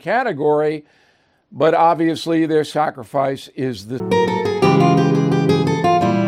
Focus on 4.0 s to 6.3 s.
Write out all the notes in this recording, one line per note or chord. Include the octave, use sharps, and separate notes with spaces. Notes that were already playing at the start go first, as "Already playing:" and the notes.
Already playing: A2 F#3 A3
A#4
A4
G#4
C#3 E3 G#3 G4
F4
G4
G#4
G4
G#4
A4
F4
A#2 G3 E4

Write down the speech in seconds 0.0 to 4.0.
category, but obviously their sacrifice is the